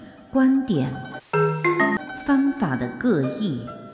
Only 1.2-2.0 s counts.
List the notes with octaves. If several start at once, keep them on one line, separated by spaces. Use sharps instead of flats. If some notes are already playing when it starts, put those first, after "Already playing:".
D#3 G#4
F4
G#3 C#4